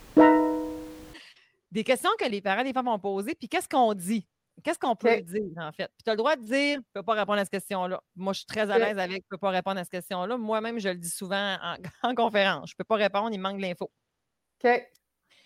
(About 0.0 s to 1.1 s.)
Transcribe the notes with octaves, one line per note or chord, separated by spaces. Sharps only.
D#4 B4 E5 A#5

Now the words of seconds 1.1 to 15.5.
des questions que les parents, des fois, vont poser. Puis qu'est-ce qu'on dit? Qu'est-ce qu'on peut dire, en fait? Puis tu as le droit de dire, je ne peux pas répondre à cette question-là. Moi, je suis très à l'aise avec, je ne peux pas répondre à cette question-là. Moi-même, je le dis souvent en, conférence. Je ne peux pas répondre, il manque de l'info. OK.